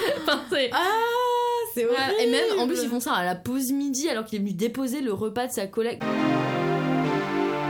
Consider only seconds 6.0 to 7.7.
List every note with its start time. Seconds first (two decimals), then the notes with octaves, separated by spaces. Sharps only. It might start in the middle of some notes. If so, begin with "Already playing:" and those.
Already playing: C3 D#3 A3 C4 D#4 D#5
6.17 F4 F5
6.46 D#3 G3 C4
7.03 D3 G3 D4 F4 A4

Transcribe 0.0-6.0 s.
Enfin, c'est- Ah, c'est horrible. Et même, en plus, ils font ça à la pause midi alors qu'il est venu déposer le repas de sa collègue.